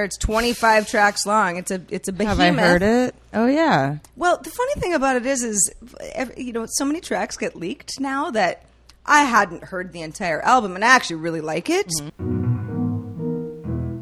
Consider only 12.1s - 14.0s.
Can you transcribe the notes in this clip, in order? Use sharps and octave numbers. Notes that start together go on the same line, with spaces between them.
F#2 A#2 F#3 B3 D#4 F#4
G#2
B2
G#2
E3 B3 D#4 A#4
E3 B3 D#4 A#4
E2 B2 G#3 B3 E4 B4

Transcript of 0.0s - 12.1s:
It's 25 tracks long. It's a it's a behemoth. Have. I heard it? Oh, yeah. Well, the funny thing about it is, is you know, so many tracks get leaked now that I hadn't heard the entire album, and I actually really like it Mm-hmm.